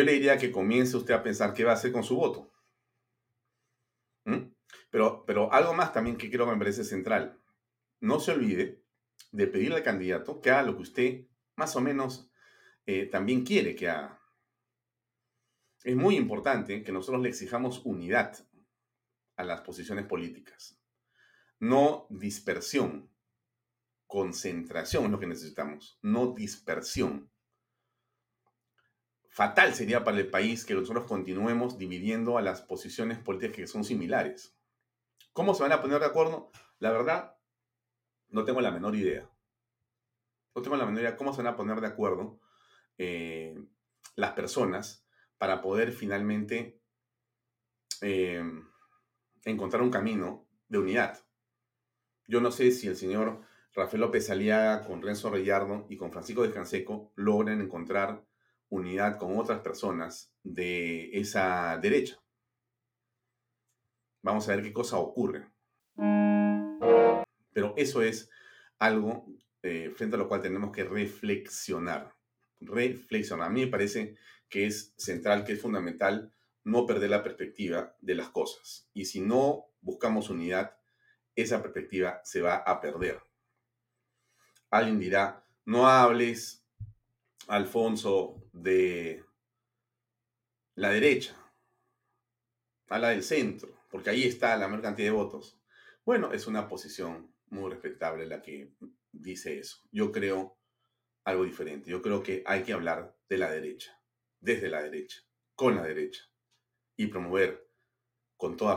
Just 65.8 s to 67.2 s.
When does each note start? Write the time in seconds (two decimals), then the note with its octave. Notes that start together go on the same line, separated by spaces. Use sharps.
65.98 G#3 D#4
66.82 C2 E3 F#3 A#3 C#5 E5 F5 D#6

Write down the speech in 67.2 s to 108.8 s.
Pero eso es algo eh, frente a lo cual tenemos que reflexionar. Reflexionar. A mí me parece que es central, que es fundamental no perder la perspectiva de las cosas. Y si no buscamos unidad, esa perspectiva se va a perder. Alguien dirá, no hables, Alfonso, de la derecha, habla del centro, porque ahí está la mayor cantidad de votos. Bueno, es una posición muy respetable la que dice eso. Yo creo algo diferente. Yo creo que hay que hablar de la derecha, desde la derecha, con la derecha y promover con toda